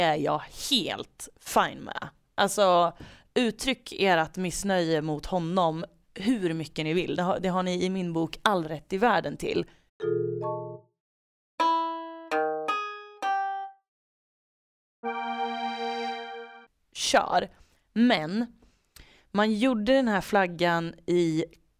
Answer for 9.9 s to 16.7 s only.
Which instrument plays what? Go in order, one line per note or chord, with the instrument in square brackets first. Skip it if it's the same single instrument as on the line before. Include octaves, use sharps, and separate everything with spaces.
[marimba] B2 E3 F4 G#4 A4
D#5 A5 C#6
[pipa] E4
D#3
G#4
G4
[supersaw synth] A#3 G5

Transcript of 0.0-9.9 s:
är jag helt fine med. Alltså uttryck ert missnöje mot honom hur mycket ni vill. Det har, det har ni i min bok all rätt i världen till.